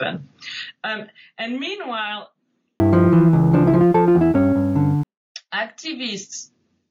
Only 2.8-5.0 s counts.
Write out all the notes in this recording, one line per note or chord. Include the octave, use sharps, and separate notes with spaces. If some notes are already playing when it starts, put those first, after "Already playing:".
Already playing: G2 E4
F3
E3
C#2
F3 D4
E4
F3
F4
F3 A4
F4
E2
E4
G2 C#4
G2
D3